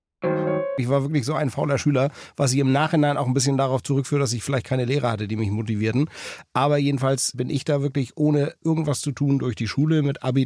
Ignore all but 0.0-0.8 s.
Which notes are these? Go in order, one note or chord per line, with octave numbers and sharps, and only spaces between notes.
G2 D#3 F#3 C5
C#5